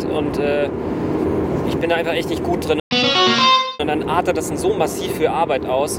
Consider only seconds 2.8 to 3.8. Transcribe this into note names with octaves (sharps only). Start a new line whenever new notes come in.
B3
C#4
F#4
A#3
C5